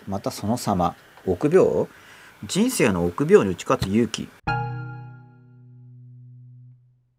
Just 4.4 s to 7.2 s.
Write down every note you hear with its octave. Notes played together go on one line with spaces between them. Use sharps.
B2 D#3 G#5 F6